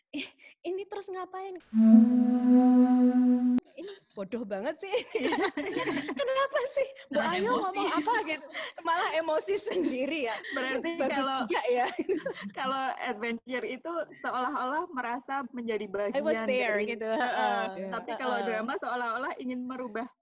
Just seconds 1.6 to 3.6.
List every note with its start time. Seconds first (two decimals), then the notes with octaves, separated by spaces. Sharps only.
1.74 A3
1.93 B3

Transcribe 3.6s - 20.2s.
Ini bodoh banget sih. Kenapa sih? Bu Ayu ngomong apa gitu? Malah emosi sendiri ya. Berarti Bagus kalau juga ya. kalau adventure itu seolah-olah merasa menjadi bagian I was there dari, gitu. Uh, uh, tapi kalau drama seolah-olah ingin merubah